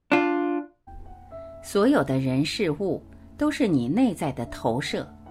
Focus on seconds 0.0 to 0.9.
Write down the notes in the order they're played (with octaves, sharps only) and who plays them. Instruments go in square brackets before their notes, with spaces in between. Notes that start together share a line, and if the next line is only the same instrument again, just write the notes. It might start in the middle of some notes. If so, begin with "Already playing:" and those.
[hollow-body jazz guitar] D4 F4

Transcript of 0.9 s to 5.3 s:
所有的人事物都是你内在的投射，